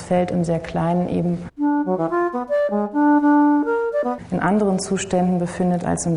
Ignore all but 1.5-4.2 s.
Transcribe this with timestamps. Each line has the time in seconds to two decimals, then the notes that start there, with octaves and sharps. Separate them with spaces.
1.58 D4
1.85 F#3
1.97 E3
2.10 F4
2.33 B3
2.49 D5
2.70 G#3
2.93 D4
3.21 D4
3.64 A#4
3.93 D5
4.04 B3